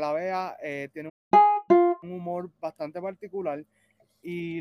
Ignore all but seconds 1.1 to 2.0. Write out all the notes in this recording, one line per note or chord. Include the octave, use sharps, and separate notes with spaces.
G#4
F4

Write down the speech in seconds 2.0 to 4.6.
un humor bastante particular. Y